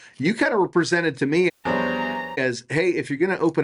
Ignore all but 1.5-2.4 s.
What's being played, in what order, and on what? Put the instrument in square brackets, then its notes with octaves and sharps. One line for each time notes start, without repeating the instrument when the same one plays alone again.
[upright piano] E2 [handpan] F3 C5 C#5 [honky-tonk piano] G3 D4 [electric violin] A#5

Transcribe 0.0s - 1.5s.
you kind of represented to me